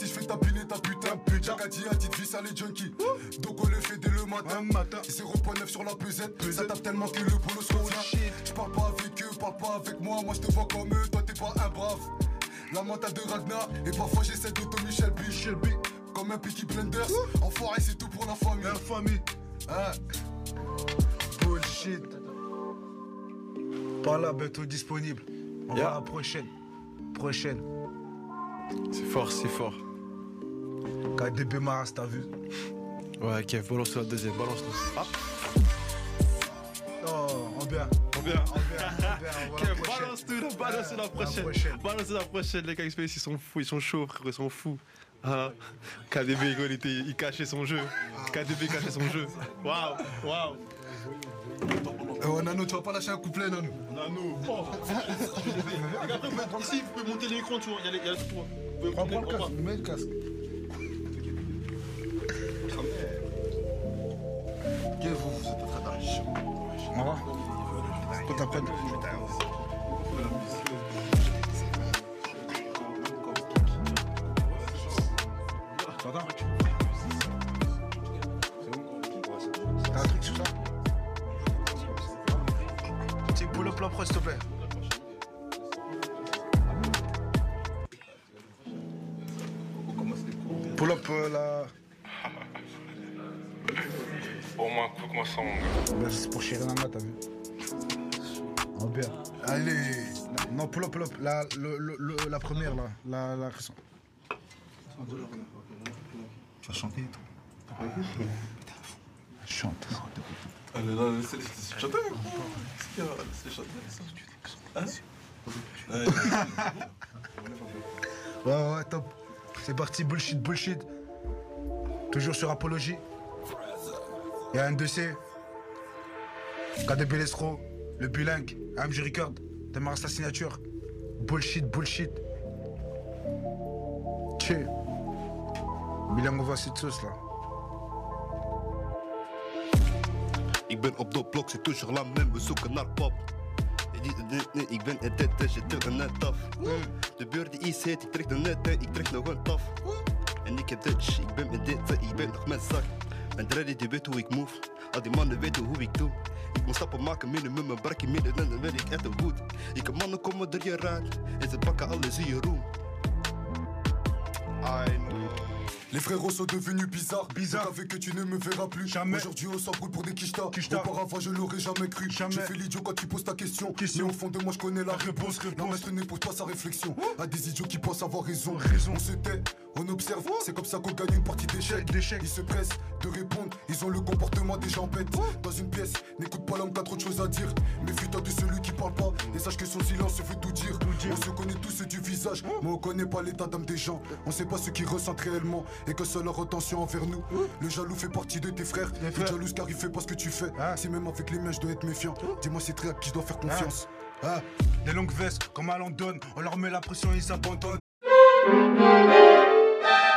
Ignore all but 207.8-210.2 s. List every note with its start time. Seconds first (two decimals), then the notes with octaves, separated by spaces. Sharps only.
208.04 B4 C5
208.46 G3 G#3 B3
208.75 G#3 A#3 G4
209.08 C#4 F4 G4 G#4 D5 D#5
209.45 A4
209.81 D#5 E5 G5 A5